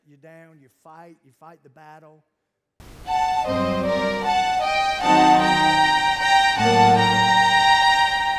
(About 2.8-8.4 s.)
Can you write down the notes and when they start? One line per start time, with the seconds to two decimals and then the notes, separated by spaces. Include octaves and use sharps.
3.07 F#5 A5
3.46 G2 F#3 C4 C5 D#5
3.85 A#4 D5
4.24 F#5 A5
4.63 D#5 G5
5.02 D#3 F#3 C4 D#4 F#5 A5
5.41 G5 A#5
6.19 G5 A#5
6.59 A2 F#3 A#3 F#5 A5
6.98 G5 A#5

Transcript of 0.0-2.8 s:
you down? You fight, you fight the battle.